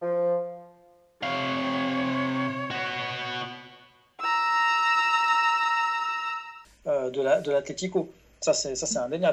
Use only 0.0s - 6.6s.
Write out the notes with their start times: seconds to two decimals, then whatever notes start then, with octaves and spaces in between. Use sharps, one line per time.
0.02 F3
1.23 C3 C#5 F5
2.71 B3 F#4
4.21 A#5 E6